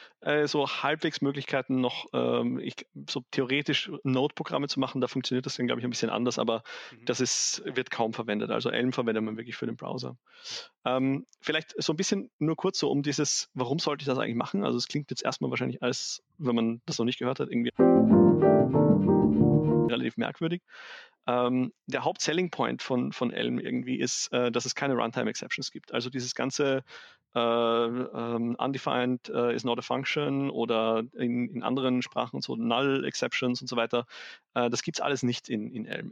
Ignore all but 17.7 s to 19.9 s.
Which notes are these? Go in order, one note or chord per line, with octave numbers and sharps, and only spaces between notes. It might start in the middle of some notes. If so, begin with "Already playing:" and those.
F3 C4 G4 D5
A1
G2 F3 A#3 F4
D#3
A3 D4 G4
C3
D#3 A#3 D4 A4
G2
F3 A#3 D#4 G4
D2
D3 F3 A#3
D#3
A#3 F4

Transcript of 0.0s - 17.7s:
äh, so halbwegs Möglichkeiten noch, ähm, ich, so theoretisch Node-Programme zu machen. Da funktioniert das dann, glaube ich, ein bisschen anders, aber mhm. das ist, wird kaum verwendet. Also Elm verwendet man wirklich für den Browser. Ähm, vielleicht so ein bisschen nur kurz so um dieses, warum sollte ich das eigentlich machen? Also es klingt jetzt erstmal wahrscheinlich als, wenn man das noch nicht gehört hat, irgendwie